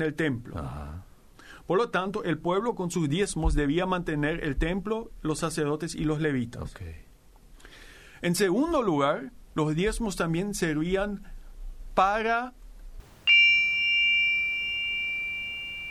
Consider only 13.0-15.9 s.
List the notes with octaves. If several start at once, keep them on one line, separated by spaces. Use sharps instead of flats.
D7 F7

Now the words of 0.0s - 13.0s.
el templo. Ajá. Por lo tanto, el pueblo con sus diezmos debía mantener el templo, los sacerdotes y los levitas. En segundo lugar, los diezmos también servían para